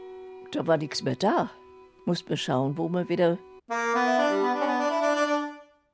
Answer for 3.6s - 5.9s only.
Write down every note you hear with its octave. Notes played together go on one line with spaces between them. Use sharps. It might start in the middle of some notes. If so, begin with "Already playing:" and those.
A#3
B3
E4
D4
G3
B3
D4
C#4
B3
D4
E4
D4
D4
D4